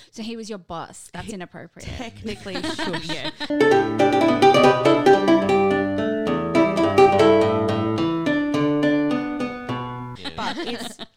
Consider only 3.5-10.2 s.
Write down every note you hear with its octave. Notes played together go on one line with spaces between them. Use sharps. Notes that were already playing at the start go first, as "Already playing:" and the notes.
Already playing: D4
A4
A2 G4
D4 G4
G4
E4
B3
G4
B2 D5
G4 B4
D4 E4 A4
G4
G3
E4
G2
G4
D4
A3
E2
G3 E4
E4
G2
G4
G2
E4 A4
A2
A2
E3
D4
D3
D4
B3
B3
B2